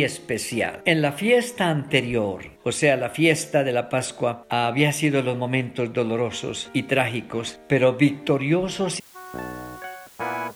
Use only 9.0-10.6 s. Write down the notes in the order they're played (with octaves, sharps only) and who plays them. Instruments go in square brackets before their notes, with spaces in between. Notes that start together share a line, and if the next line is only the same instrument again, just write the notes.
[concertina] F#4
[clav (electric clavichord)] B1 A5
C#5 F#5
[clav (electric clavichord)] A#2 A#3 B3 [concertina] E4 F#5 G#5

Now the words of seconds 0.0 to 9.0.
especial. En la fiesta anterior, o sea, la fiesta de la Pascua, había sido los momentos dolorosos y trágicos, pero victoriosos